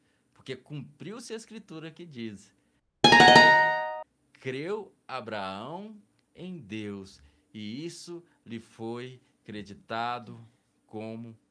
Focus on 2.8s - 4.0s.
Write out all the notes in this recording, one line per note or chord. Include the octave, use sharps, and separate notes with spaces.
G#5
A#5
F#5
D#5
A#5